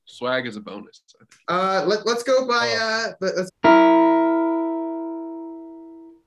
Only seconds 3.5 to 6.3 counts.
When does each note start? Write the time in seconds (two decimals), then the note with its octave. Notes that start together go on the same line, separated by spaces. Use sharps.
3.64 E4 A#4